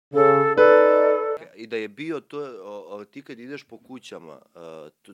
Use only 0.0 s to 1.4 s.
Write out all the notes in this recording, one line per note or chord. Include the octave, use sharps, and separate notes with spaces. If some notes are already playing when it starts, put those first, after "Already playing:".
C#3 A4
D#4 A4 B4 D5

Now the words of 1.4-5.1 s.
Čekaj, i da je bio to, o, o, ti kad ideš po kućama, a, to,